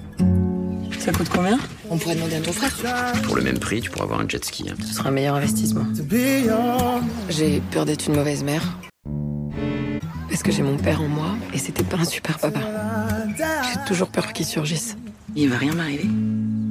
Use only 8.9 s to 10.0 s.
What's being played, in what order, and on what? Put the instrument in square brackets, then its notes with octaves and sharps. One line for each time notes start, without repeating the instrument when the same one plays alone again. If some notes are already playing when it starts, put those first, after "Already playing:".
[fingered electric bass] D2
[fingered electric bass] F1 D#2 [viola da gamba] C#3 A3 D4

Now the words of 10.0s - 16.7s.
Parce que j'ai mon père en moi et c'était pas un super papa. J'ai toujours peur qu'il surgisse. Il va rien m'arriver.